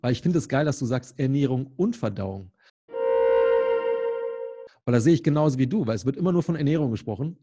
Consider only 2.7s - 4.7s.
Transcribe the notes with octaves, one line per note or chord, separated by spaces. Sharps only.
A#4 C5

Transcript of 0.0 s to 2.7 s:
Weil ich finde es geil, dass du sagst Ernährung und Verdauung.